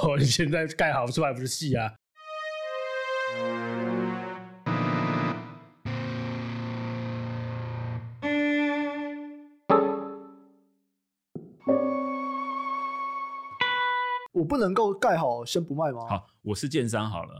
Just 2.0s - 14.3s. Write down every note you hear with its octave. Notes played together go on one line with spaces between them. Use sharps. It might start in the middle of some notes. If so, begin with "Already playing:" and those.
D#5
C5
A#2
F#3
A#2 D3 E3 F3 B3 D#4
A#2 C4
D4
G3 C#4 G#4 A4
C4 C#5 D5 C#6
B4